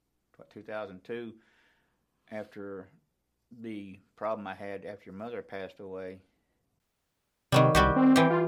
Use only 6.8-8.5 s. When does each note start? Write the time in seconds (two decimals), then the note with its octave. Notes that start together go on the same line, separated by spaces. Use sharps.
7.52 C3 D#3 F#3 G3
7.75 C2 G3 F#4 G4
7.96 C4
8.16 E3 G4
8.30 F4